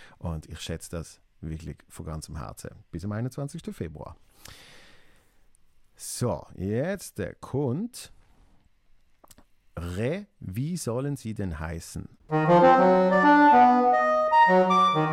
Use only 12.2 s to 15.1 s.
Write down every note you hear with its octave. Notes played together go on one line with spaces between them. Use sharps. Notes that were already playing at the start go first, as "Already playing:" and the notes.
D#3
F3
C4
F#3
D5
D4
B3
D#5
A#5
F#3
D6
D#3